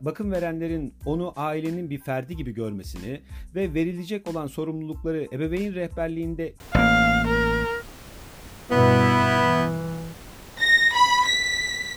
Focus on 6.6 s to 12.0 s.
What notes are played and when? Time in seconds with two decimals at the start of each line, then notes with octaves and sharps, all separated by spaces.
6.75 A1 A#3 F5
7.27 A#4
8.71 G2 B2 B3 E4
9.36 E3
10.60 A#6
10.95 B5
11.25 B6